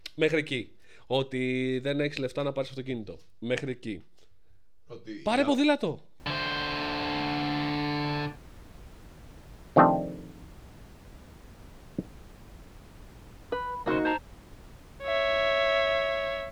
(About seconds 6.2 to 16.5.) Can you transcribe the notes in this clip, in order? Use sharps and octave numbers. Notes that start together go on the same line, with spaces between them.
D3 C5
C3 D#3 F3 A3 C4 D4
B4 B5
B1 C#3 A#3 D#4 F#4 C5
C5 A5 A#5
C#5 E5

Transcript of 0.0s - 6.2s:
Μέχρι εκεί. Ότι δεν έχεις λεφτά να πάρεις αυτοκίνητο. Μέχρι εκεί. Ότι Πάρε η, ποδήλατο.